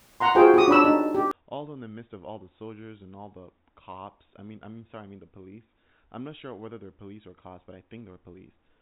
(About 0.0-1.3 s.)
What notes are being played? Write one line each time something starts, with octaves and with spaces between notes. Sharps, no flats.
F#5 A#5 C6
F4 F#4 G#4 C5 G5
F#4 G4 D#6
D4 C#5 B5 E6
D#4
G4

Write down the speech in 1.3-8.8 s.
although in the midst of all the soldiers and all the cops, I mean I mean sorry, I mean the police. I'm not sure whether they're police or cops, but I think they're police